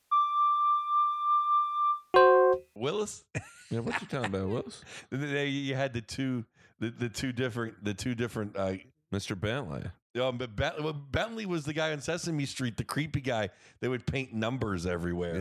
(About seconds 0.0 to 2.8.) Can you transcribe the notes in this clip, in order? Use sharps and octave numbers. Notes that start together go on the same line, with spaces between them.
D6
F#4 C5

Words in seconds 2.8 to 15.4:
Willis, Yeah, what you talking about, Willis? they, you had the two the, the two different the two different. Uh, Mr. Bentley. um, but Bentley, well, Bentley was the guy on Sesame Street, the creepy guy. They would paint numbers everywhere.